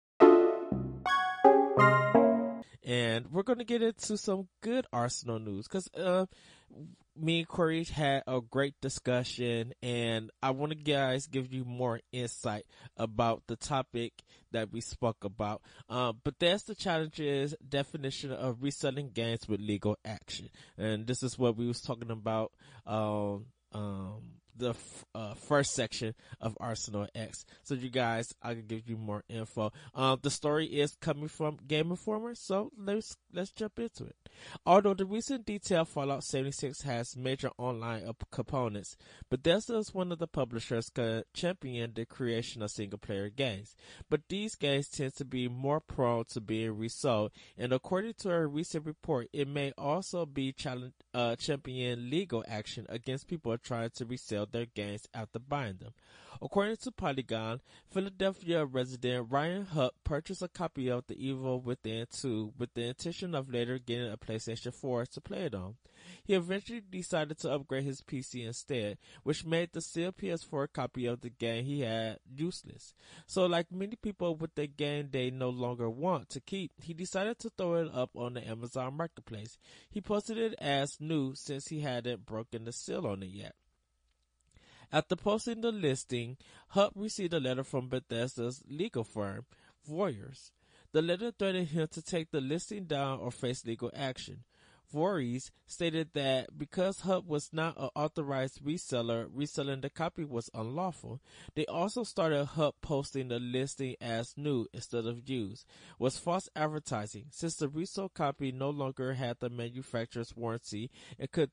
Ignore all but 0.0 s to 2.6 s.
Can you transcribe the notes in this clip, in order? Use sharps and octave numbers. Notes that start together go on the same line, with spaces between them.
D4 F4 F#4 A4 D#5 E5
C2
F#5 C#6 G#6
C#4 G4 G#4
C3 G#3 D#5 C6 F6 A#6
A#3 C#4 E4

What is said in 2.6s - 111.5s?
and we're going to get into some good Arsenal news because, uh, me and Corey had a great discussion and I want to guys give you more insight about the topic that we spoke about. Um, but that's the challenges definition of reselling games with legal action. And this is what we was talking about, um, um, the f- uh, first section of Arsenal X. So you guys, I can give you more info. Um, the story is coming from Game Informer, so let's let's jump into it. Although the recent detail Fallout 76 has major online components, Bethesda is one of the publishers that the creation of single player games. But these games tend to be more prone to being resold, and according to a recent report, it may also be challenge, uh, champion legal action against people trying to resell their games after buying them. According to Polygon, Philadelphia resident Ryan Hupp purchased a copy of The Evil Within 2 with the intention of later getting a PlayStation 4 to play it on. He eventually decided to upgrade his PC instead, which made the sealed PS4 copy of the game he had useless. So like many people with the game they no longer want to keep, he decided to throw it up on the Amazon marketplace. He posted it as new since he hadn't broken the seal on it yet. After posting the listing, Hupp received a letter from Bethesda's legal firm, Voorhees. The letter threatened him to take the listing down or face legal action. Voorhees stated that because Hupp was not an authorized reseller, reselling the copy was unlawful. They also started Hupp posting the listing as new instead of used, was false advertising since the resold copy no longer had the manufacturer's warranty and could